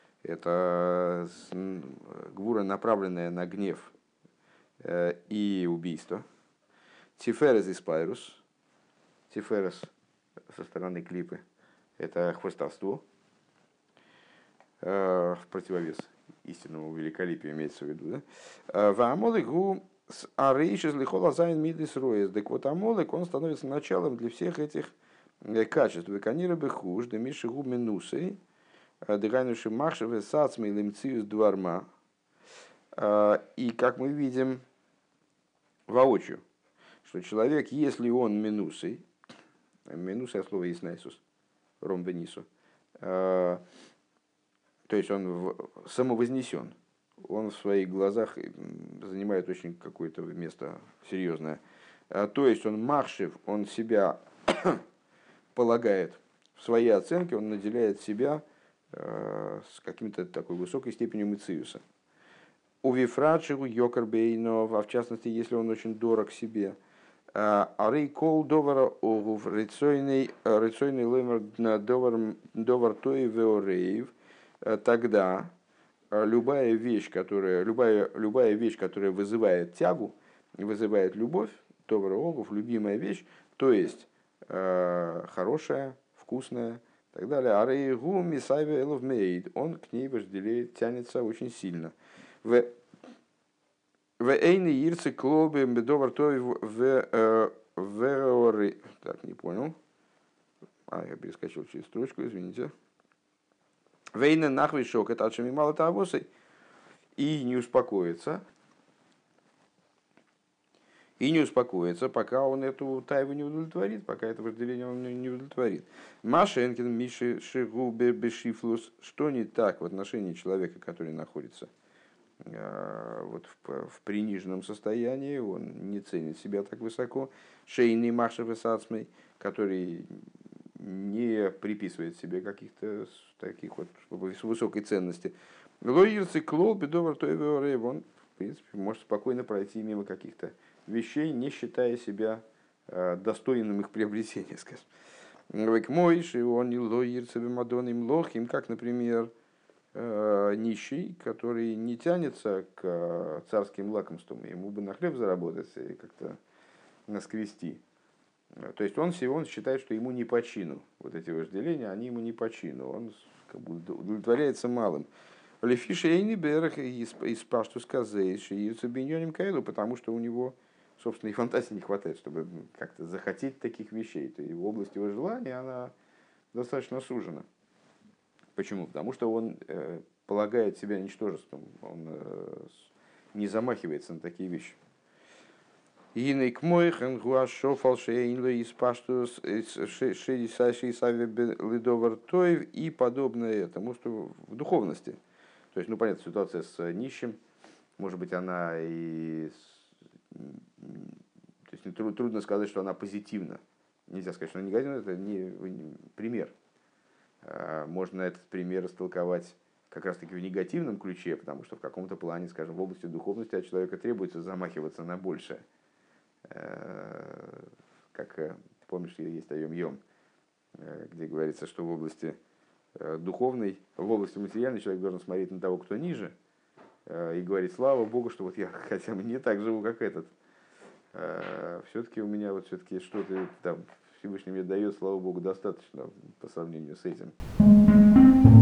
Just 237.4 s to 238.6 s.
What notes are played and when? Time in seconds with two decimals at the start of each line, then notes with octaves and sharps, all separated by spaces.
237.60 G#3
237.88 G#3
238.16 C4
238.44 A2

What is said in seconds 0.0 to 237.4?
Это гвура, направленная на гнев и убийство. Тиферес и спайрус. Тиферес со стороны клипы. Это хвостовство. В противовес истинному великолепию имеется в виду. Да? Ваамолик гу с арейшис лихола зайн мидис роес. Так вот амолик, он становится началом для всех этих э, качеств. Веканира бехуш, да миши гу минусей, э, дыганюши махшеве сацми лимциус дварма. А, и как мы видим воочию, что человек, если он минусой, минус я слово есть Иисус, ром бенису, а, то есть он самовознесен. Он в своих глазах занимает очень какое-то место серьезное. То есть он маршев, он себя полагает в своей оценке, он наделяет себя э, с каким-то такой высокой степенью мыциуса. У Вифрадшигу Йокарбейнов, а в частности, если он очень дорог себе, а, Арей кол довара огув рецойный лемер довар той веореев– Э, тогда э, любая вещь, которая, любая, любая вещь, которая вызывает тягу, вызывает любовь, добрый огов, любимая вещь, то есть э, хорошая, вкусная, и так далее. Арейгу мисайве элов мейд, он к ней вожделеет, тянется очень сильно. В в эйны ирцы клобы бедовар той в в Так, не понял. А, я перескочил через строчку, извините. Вейна нахвишок это от мало тавосы и не успокоится. И не успокоится, пока он эту тайву не удовлетворит, пока это вожделение он не удовлетворит. Машенкин, Миши, Шигубе, Бешифлус, что не так в отношении человека, который находится э, вот в, в приниженном состоянии, он не ценит себя так высоко. Шейный Машев и который не приписывает себе каких-то таких вот высокой ценности. Лоирцы клол бедовар он, принципе, может спокойно пройти мимо каких-то вещей, не считая себя э, достойным их приобретения, скажем. Век мойши, он не лоирцы мадоним лохим, как, например, э, нищий, который не тянется к царским лакомствам, ему бы на хлеб заработать и как-то наскрести. То есть он, он считает, что ему не по чину. Вот эти вожделения, они ему не по чину. Он как бы удовлетворяется малым. Лефиша Эйни Берах из Пашту сказать, что Юцебиньоним Кайлу, потому что у него собственной фантазии не хватает, чтобы как-то захотеть таких вещей. То есть область его желания, она достаточно сужена. Почему? Потому что он э, полагает себя ничтожеством, он э, не замахивается на такие вещи. Иней к моихен гуашо фалшейнло из паштус шейсави лидовар тоев и подобное этому, что в духовности. То есть, ну, понятно, ситуация с нищим, может быть, она и то есть трудно сказать, что она позитивна. Нельзя сказать, что она негативна, это не, пример. А, можно этот пример растолковать как раз таки в негативном ключе, потому что в каком-то плане, скажем, в области духовности от человека требуется замахиваться на большее. Э, как, э, помнишь, есть Айом Йом, э, где говорится, что в области духовной, в области материальной человек должен смотреть на того, кто ниже, и говорить, слава Богу, что вот я хотя бы не так живу, как этот. Все-таки у меня вот все-таки что-то там Всевышний мне дает, слава Богу, достаточно по сравнению с этим.